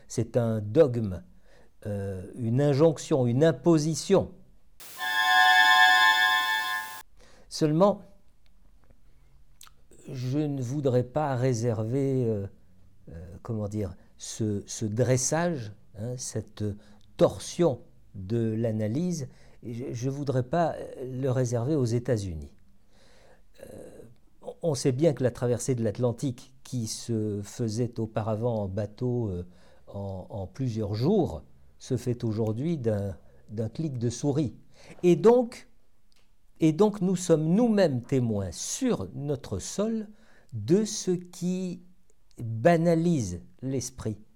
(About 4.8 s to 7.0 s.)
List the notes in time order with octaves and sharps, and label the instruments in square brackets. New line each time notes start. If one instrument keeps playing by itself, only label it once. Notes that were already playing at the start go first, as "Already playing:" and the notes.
[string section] F#5 A5 C6 G#6 A6